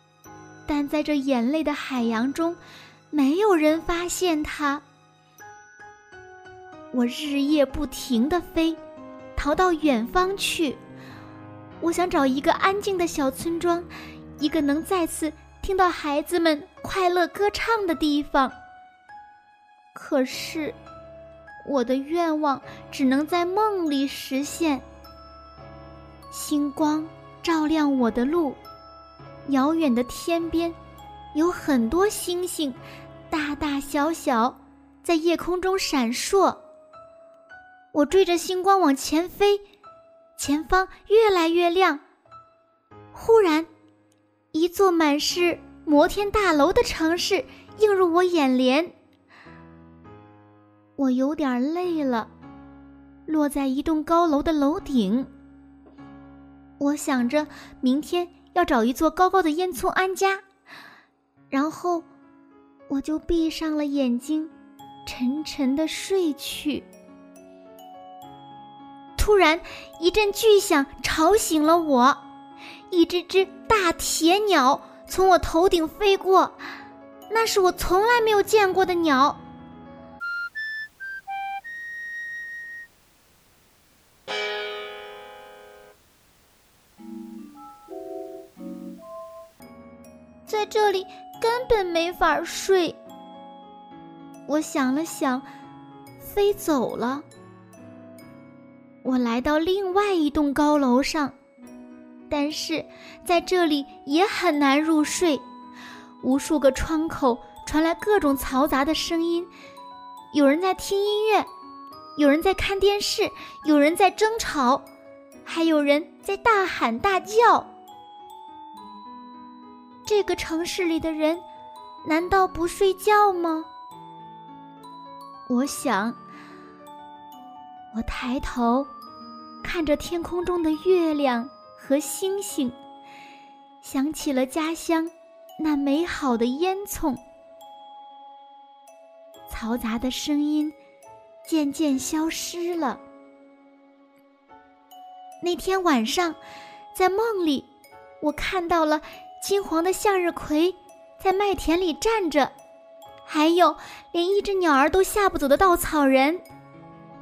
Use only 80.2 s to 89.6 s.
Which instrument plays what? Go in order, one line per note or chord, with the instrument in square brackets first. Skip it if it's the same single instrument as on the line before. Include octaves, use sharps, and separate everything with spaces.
[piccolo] F6
A6
G6
G5
A#6
[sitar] G#3 B3 C4
[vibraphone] G#3 A#3 E4
D4
G#5 E6
E4 F#4 G4 C5 E5 F#5
F#3 A#3 C#4 D#4 E4 C#5
E5 C6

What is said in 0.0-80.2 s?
但在这眼泪的海洋中，没有人发现它。我日夜不停地飞，逃到远方去。我想找一个安静的小村庄，一个能再次听到孩子们快乐歌唱的地方。可是，我的愿望只能在梦里实现。星光照亮我的路，遥远的天边有很多星星，大大小小，在夜空中闪烁。我追着星光往前飞。前方越来越亮。忽然，一座满是摩天大楼的城市映入我眼帘。我有点累了，落在一栋高楼的楼顶。我想着明天要找一座高高的烟囱安家，然后我就闭上了眼睛，沉沉的睡去。突然，一阵巨响吵醒了我，一只只大铁鸟从我头顶飞过，那是我从来没有见过的鸟。